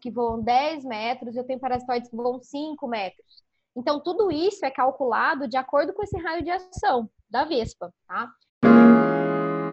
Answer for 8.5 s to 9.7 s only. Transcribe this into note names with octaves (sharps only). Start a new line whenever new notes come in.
E3 G#3 A#3 C#4 F4 G#4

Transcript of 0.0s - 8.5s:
que voam 10 metros, eu tenho parasitoides que voam 5 metros. Então, tudo isso é calculado de acordo com esse raio de ação da vespa, tá?